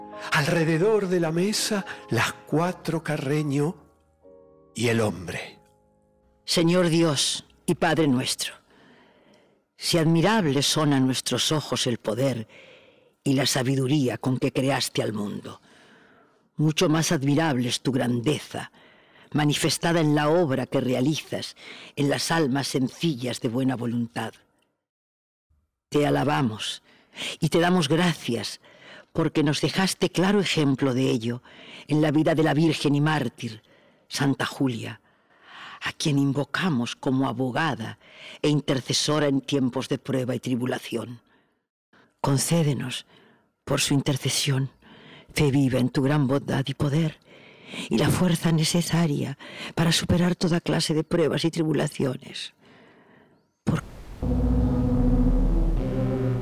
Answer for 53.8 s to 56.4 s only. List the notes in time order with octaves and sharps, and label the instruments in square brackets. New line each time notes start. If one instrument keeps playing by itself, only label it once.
[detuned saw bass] A#1 [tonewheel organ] F#2 C3 B3
[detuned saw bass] G#2
D#1
[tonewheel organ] E3
[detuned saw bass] B2 [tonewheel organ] G3 C4